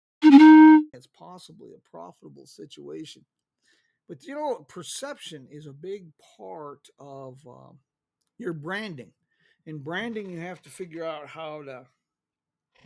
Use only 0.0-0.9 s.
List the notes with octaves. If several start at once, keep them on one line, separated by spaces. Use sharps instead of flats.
D#4
C#4
D#4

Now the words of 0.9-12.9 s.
it's possibly a profitable situation. But you know, perception is a big part of um, your branding. In branding, you have to figure out how to